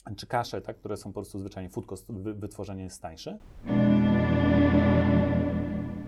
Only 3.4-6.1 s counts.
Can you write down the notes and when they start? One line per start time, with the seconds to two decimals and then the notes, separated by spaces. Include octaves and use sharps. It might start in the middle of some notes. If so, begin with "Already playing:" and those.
3.65 F2 B2 E3 G#3 D4